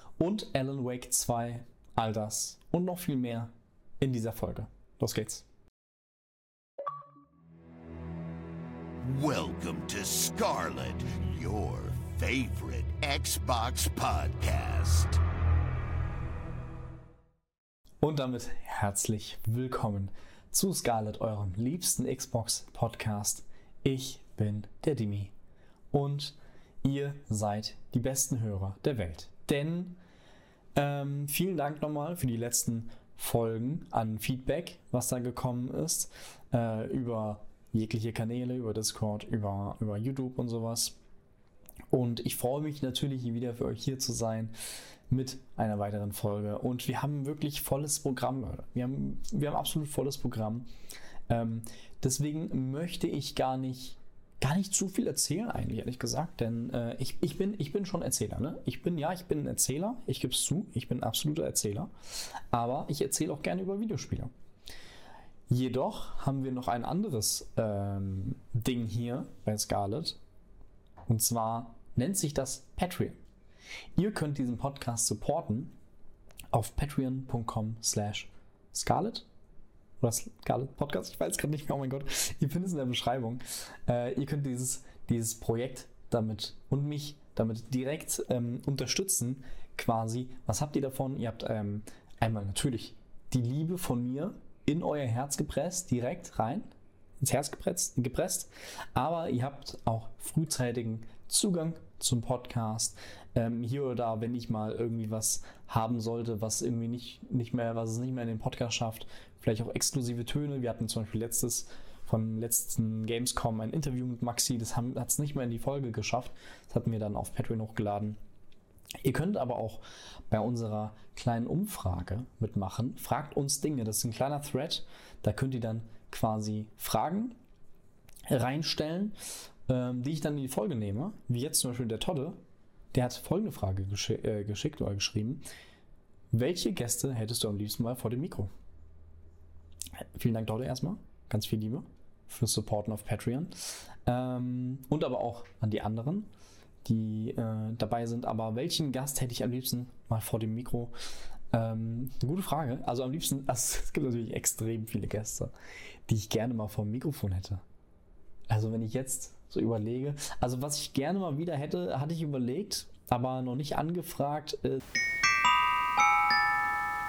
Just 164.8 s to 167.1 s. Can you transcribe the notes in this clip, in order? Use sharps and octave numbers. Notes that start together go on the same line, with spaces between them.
A#6 C#7
D6 G6 B6 C7 D7 E7
B5 D#6 F7
G#5 E6 C#7
A6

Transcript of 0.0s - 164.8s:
und Alan Wake 2, all das und noch viel mehr in dieser Folge. Los geht's. Welcome to Scarlet, your favorite Xbox podcast. Und damit herzlich willkommen zu Scarlet, eurem liebsten Xbox Podcast. Ich bin der Dimi und ihr seid die besten Hörer der Welt. Denn ähm, vielen Dank nochmal für die letzten Folgen an Feedback, was da gekommen ist, äh, über jegliche Kanäle, über Discord, über, über YouTube und sowas. Und ich freue mich natürlich wieder für euch hier zu sein mit einer weiteren Folge. Und wir haben wirklich volles Programm, Wir haben, wir haben absolut volles Programm. Ähm, deswegen möchte ich gar nicht, gar nicht zu viel erzählen, eigentlich, ehrlich gesagt. Denn äh, ich, ich, bin, ich bin schon Erzähler. Ne? Ich bin, ja, ich bin ein Erzähler. Ich gebe es zu. Ich bin ein absoluter Erzähler. Aber ich erzähle auch gerne über Videospiele. Jedoch haben wir noch ein anderes ähm, Ding hier bei Scarlett. Und zwar nennt sich das Patreon. Ihr könnt diesen Podcast supporten auf patreon.com slash scarlet oder Scarlet Podcast, ich weiß gerade nicht mehr, oh mein Gott, ihr findet es in der Beschreibung. Äh, ihr könnt dieses, dieses Projekt damit und mich damit direkt ähm, unterstützen, quasi. Was habt ihr davon? Ihr habt ähm, einmal natürlich die Liebe von mir in euer Herz gepresst, direkt rein, ins Herz gepresst, gepresst. aber ihr habt auch frühzeitigen Zugang zum Podcast. Ähm, hier oder da, wenn ich mal irgendwie was haben sollte, was irgendwie nicht, nicht mehr, was es nicht mehr in den Podcast schafft, vielleicht auch exklusive Töne. Wir hatten zum Beispiel letztes von letzten Gamescom ein Interview mit Maxi, das hat es nicht mehr in die Folge geschafft. Das hatten wir dann auf Patreon hochgeladen. Ihr könnt aber auch bei unserer kleinen Umfrage mitmachen. Fragt uns Dinge. Das ist ein kleiner Thread. Da könnt ihr dann quasi Fragen reinstellen ähm, die ich dann in die Folge nehme, wie jetzt zum Beispiel der Todde, der hat folgende Frage gesch äh, geschickt oder geschrieben. Welche Gäste hättest du am liebsten mal vor dem Mikro? Vielen Dank, Todde, erstmal. Ganz viel Liebe fürs Supporten auf Patreon. Ähm, und aber auch an die anderen, die äh, dabei sind. Aber welchen Gast hätte ich am liebsten mal vor dem Mikro? Ähm, eine gute Frage. Also am liebsten, also es gibt natürlich extrem viele Gäste, die ich gerne mal vor dem Mikrofon hätte. Also wenn ich jetzt so überlege. Also was ich gerne mal wieder hätte, hatte ich überlegt, aber noch nicht angefragt, äh,